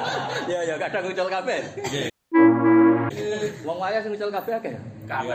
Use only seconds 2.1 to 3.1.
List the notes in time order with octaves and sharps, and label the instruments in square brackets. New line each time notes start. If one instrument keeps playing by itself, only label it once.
[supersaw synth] A#2 A#3 C#4 [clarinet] E4
[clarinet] E4